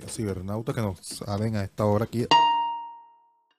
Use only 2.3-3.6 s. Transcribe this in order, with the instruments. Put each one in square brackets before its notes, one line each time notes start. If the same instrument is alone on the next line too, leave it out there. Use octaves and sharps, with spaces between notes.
[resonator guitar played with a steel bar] A#5